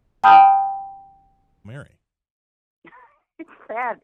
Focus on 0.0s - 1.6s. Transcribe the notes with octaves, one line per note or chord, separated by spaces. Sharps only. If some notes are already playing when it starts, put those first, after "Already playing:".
G5 A5 B5 D#6 F6 G6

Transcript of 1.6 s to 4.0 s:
Mary. It's sad.